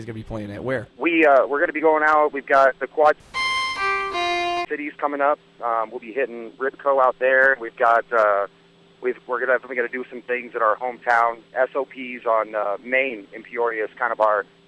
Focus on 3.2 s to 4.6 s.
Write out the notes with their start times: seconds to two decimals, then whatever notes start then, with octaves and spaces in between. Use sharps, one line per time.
3.35 C6
3.78 G4
4.12 F4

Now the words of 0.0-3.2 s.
gonna be playing at? Where? We uh, we're going to be going out. We've got the Quad